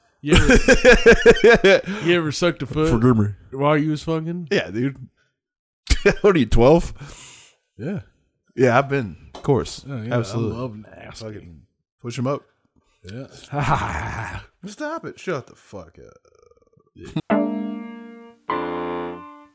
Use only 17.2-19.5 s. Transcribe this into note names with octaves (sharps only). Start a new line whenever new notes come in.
G#3 A#3 D4 E5
F2 D4 B5 C6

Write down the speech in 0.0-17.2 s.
you ever, you ever sucked a foot forgive me. while you was fucking? Yeah, dude. what are you, 12? Yeah. Yeah, I've been. Of course. Oh, yeah, Absolutely. I love nasty. Fucking push him up. Yeah. Stop it. Shut the fuck up.